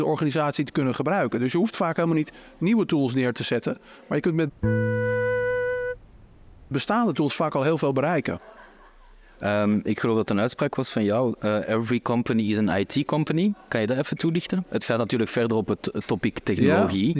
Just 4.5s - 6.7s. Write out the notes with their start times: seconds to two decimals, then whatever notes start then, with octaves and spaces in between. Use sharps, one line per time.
4.63 A2 B4